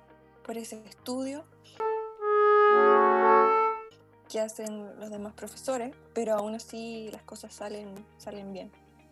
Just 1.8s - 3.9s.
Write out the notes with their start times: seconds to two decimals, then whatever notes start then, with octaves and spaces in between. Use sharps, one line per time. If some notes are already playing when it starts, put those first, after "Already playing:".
Already playing: A4
2.20 G#4
2.71 A3 C#4 F#4
3.22 A4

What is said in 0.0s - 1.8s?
por ese estudio